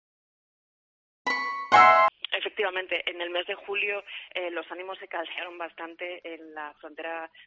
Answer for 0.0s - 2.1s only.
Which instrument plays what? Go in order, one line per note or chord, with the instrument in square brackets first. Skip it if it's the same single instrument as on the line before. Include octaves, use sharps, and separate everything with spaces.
[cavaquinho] B5 C#6
[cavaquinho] D#5 G#5 A#5 [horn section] E5 C6 [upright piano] F#5 E6